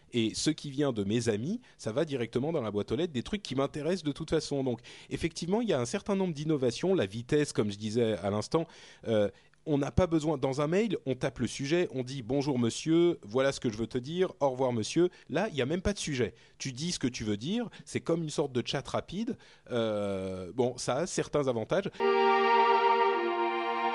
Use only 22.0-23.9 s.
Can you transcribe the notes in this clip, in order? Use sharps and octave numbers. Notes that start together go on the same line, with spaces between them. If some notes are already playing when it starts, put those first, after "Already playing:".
Already playing: A#3 G4 A#4
A#3 F4 A#4 G5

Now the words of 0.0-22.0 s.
Et ce qui vient de mes amis, ça va directement dans la boîte aux lettres des trucs qui m'intéressent de toute façon. Donc, effectivement, il y a un certain nombre d'innovations. La vitesse, comme je disais à l'instant, euh, on n'a pas besoin. Dans un mail, on tape le sujet, on dit bonjour monsieur, voilà ce que je veux te dire, au revoir monsieur. Là, il n'y a même pas de sujet. Tu dis ce que tu veux dire. C'est comme une sorte de chat rapide. Euh, bon, ça a certains avantages.